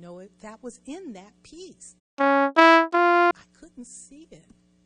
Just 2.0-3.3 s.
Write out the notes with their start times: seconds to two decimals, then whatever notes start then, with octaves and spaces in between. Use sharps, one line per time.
2.19 C#4
2.57 E4
2.94 F4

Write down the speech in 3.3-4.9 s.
I couldn't see it.